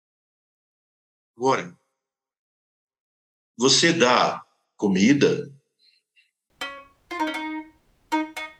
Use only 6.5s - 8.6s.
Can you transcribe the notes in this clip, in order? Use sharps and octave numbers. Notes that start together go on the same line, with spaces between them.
C#4
F4
D#4
C#4
D#4
D#4
D#4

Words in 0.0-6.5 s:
Agora, você dá comida